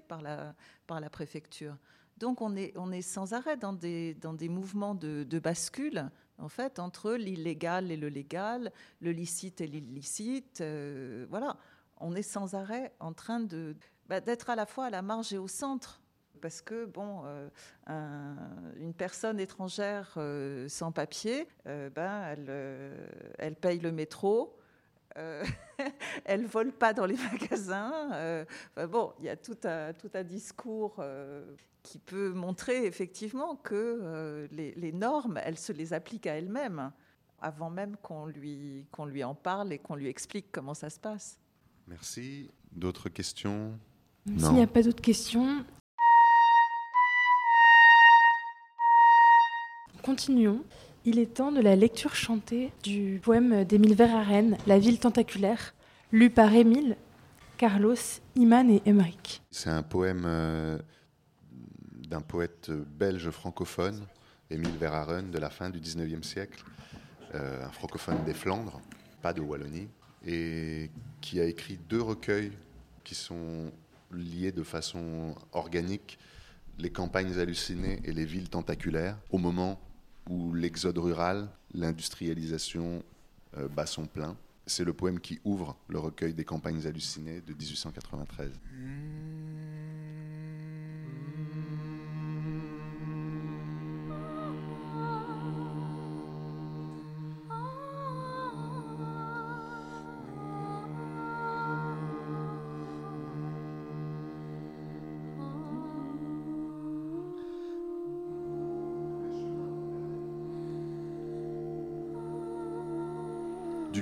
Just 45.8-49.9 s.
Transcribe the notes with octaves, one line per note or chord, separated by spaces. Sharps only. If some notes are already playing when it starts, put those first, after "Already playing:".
A#5
B5
A#5
A#5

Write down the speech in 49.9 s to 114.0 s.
continuons. Il est temps de la lecture chantée du poème d'Émile Verhaeren, La ville tentaculaire, lu par Émile, Carlos, Iman et Emmerich. C'est un poème euh, d'un poète belge francophone Émile Verhaeren de la fin du 19e siècle, euh, un francophone des Flandres, pas de Wallonie, et qui a écrit deux recueils qui sont liés de façon organique, les campagnes hallucinées et les villes tentaculaires, au moment où l'exode rural, l'industrialisation euh, bat son plein. C'est le poème qui ouvre le recueil des campagnes hallucinées de 1893. Du